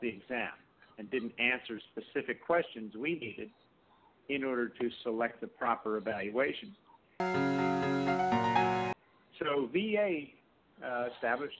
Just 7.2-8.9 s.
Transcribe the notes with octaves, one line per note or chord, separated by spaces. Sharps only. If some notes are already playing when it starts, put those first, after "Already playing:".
Already playing: F#3 F5
C#3
F#3
C#3
F#3 F5
F#5
A#2 A#5
A#5
F#3 G#5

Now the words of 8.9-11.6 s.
So VA uh, established